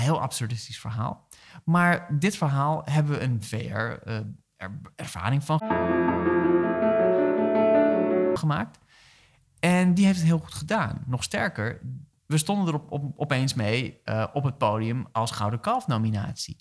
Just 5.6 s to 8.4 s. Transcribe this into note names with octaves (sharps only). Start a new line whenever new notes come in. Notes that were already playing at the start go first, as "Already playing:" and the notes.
Already playing: A3
F2
F3
F2
F3
F3
A3
A3
F#3
D4
A3
A3
D4
F#3
F#3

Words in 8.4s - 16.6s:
gemaakt. En die heeft het heel goed gedaan. Nog sterker, we stonden er op, op, opeens mee uh, op het podium als Gouden Kalf-nominatie.